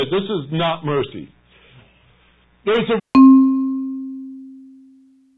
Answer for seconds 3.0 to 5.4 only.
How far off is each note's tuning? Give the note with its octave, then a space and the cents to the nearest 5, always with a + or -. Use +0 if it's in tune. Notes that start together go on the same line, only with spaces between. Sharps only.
C4 +25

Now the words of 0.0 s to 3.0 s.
this is not mercy. There's a